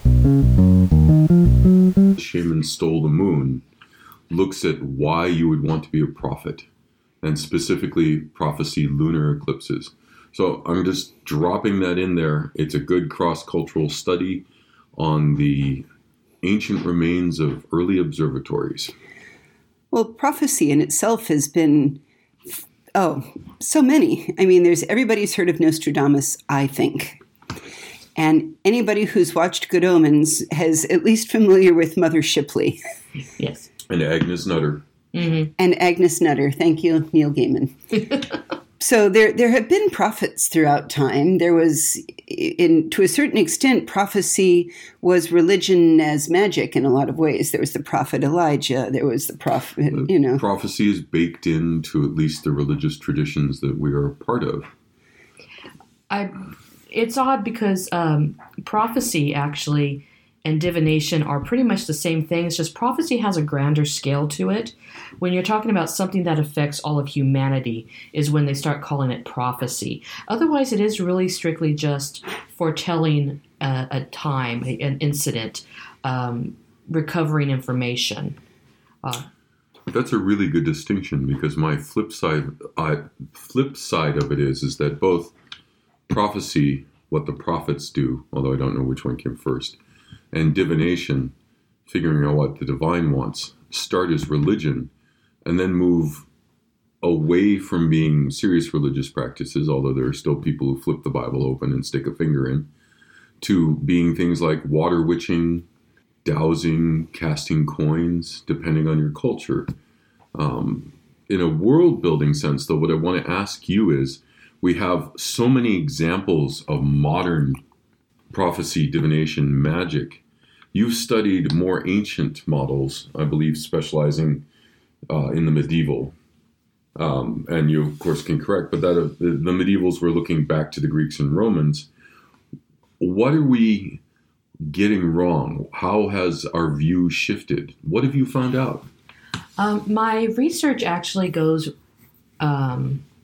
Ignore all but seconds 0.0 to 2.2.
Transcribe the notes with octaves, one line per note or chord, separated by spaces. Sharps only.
B1
C#3
B1
F#2
D#2
D#3
F3
B1
F#3
G3